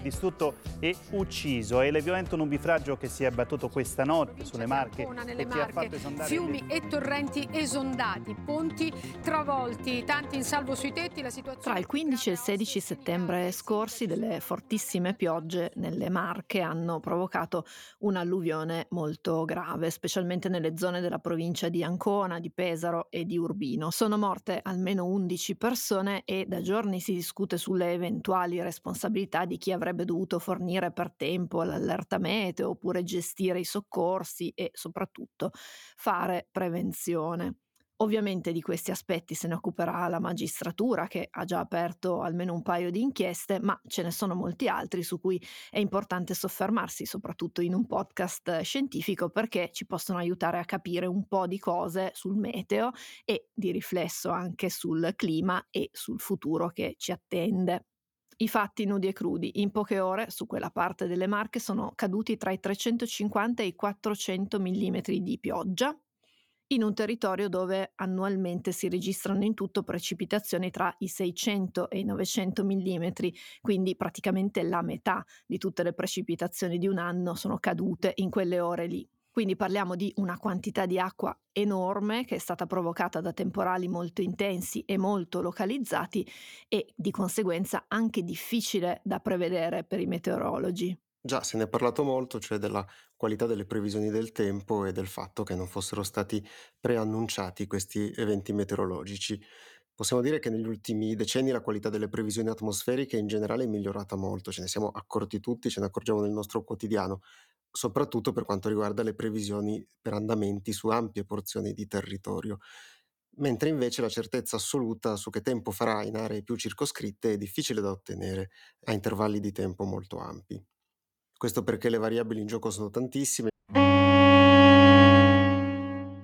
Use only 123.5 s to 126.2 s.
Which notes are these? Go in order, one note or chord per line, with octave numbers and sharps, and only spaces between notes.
G2 C#4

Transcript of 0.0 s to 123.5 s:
distrutto e ucciso. È il violento nubifragio che si è abbattuto questa notte sulle Marche nelle Marche. Fiumi e torrenti esondati, ponti travolti, tanti in salvo sui tetti. La situazione Tra il 15 e il 16 settembre scorsi delle fortissime piogge nelle Marche hanno provocato un'alluvione molto grave, specialmente nelle zone della della provincia di Ancona, di Pesaro e di Urbino. Sono morte almeno 11 persone e da giorni si discute sulle eventuali responsabilità di chi avrebbe dovuto fornire per tempo l'allerta meteo oppure gestire i soccorsi e soprattutto fare prevenzione. Ovviamente di questi aspetti se ne occuperà la magistratura che ha già aperto almeno un paio di inchieste, ma ce ne sono molti altri su cui è importante soffermarsi, soprattutto in un podcast scientifico, perché ci possono aiutare a capire un po' di cose sul meteo e di riflesso anche sul clima e sul futuro che ci attende. I fatti nudi e crudi. In poche ore su quella parte delle Marche sono caduti tra i 350 e i 400 mm di pioggia, in un territorio dove annualmente si registrano in tutto precipitazioni tra i 600 e i 900 mm, quindi praticamente la metà di tutte le precipitazioni di un anno sono cadute in quelle ore lì. Quindi parliamo di una quantità di acqua enorme che è stata provocata da temporali molto intensi e molto localizzati e di conseguenza anche difficile da prevedere per i meteorologi. Già, se ne è parlato molto, cioè della qualità delle previsioni del tempo e del fatto che non fossero stati preannunciati questi eventi meteorologici. Possiamo dire che negli ultimi decenni la qualità delle previsioni atmosferiche in generale è migliorata molto, ce ne siamo accorti tutti, ce ne accorgiamo nel nostro quotidiano, soprattutto per quanto riguarda le previsioni per andamenti su ampie porzioni di territorio mentre invece la certezza assoluta su che tempo farà in aree più circoscritte è difficile da ottenere a intervalli di tempo molto ampi. Questo perché le variabili in gioco sono tantissime,